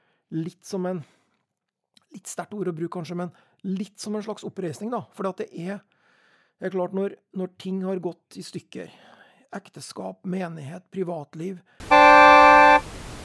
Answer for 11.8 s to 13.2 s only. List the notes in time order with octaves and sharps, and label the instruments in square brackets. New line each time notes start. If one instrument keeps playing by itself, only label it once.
[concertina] D4 C5 G5 A5 D6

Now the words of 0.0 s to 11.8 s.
litt som en Litt sterkt ord å bruke, kanskje, men litt som en slags oppreisning, da. For det er, er klart, når, når ting har gått i stykker, ekteskap, menighet, privatliv